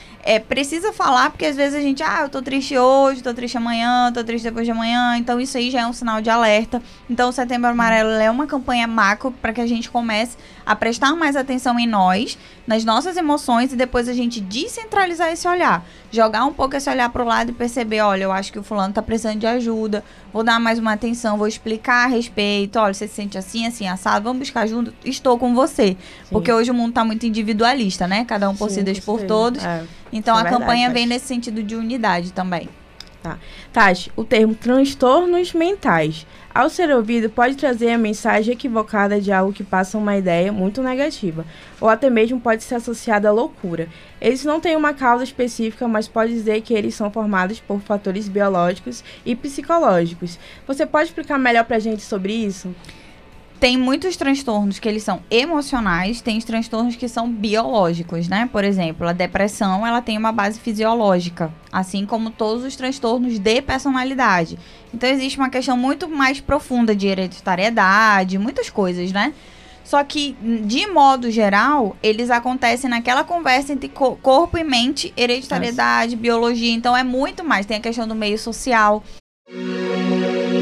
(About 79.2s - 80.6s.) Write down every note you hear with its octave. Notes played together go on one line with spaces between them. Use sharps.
F#3 B3 F#4 A#4 C#5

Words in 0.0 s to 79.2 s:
é, precisa falar, porque às vezes a gente, ah, eu tô triste hoje, tô triste amanhã, tô triste depois de amanhã, então isso aí já é um sinal de alerta. Então o Setembro Amarelo é uma campanha macro para que a gente comece a prestar mais atenção em nós, nas nossas emoções e depois a gente descentralizar esse olhar. Jogar um pouco esse olhar pro lado e perceber, olha, eu acho que o fulano tá precisando de ajuda, vou dar mais uma atenção, vou explicar a respeito, olha, você se sente assim, assim, assado, vamos buscar junto, estou com você. Porque hoje o mundo tá muito individualista, né? Cada um por si, Sim, Deus por todos. É. Então É a verdade, campanha Tati. vem nesse sentido de unidade também. Tati, o termo transtornos mentais, ao ser ouvido, pode trazer a mensagem equivocada de algo que passa uma ideia muito negativa, ou até mesmo pode ser associado à loucura. Eles não têm uma causa específica, mas pode dizer que eles são formados por fatores biológicos e psicológicos. Você pode explicar melhor pra gente sobre isso? Tem muitos transtornos que eles são emocionais, tem os transtornos que são biológicos, né? Por exemplo, a depressão, ela tem uma base fisiológica, assim como todos os transtornos de personalidade. Então existe uma questão muito mais profunda de hereditariedade, muitas coisas, né? Só que, de modo geral, eles acontecem naquela conversa entre co- corpo e mente, hereditariedade, biologia. Então, é muito mais. Tem a questão do meio social.